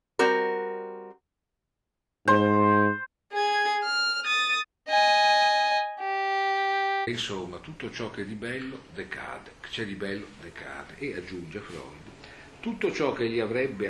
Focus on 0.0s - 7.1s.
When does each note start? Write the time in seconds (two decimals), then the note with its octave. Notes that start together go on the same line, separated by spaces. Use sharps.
0.19 G3 C4 F#4 A#4
2.28 G#2 C5
3.32 G#4 G#6
3.84 F6
4.24 D#6 A6
4.89 D#5 G#5
6.01 G4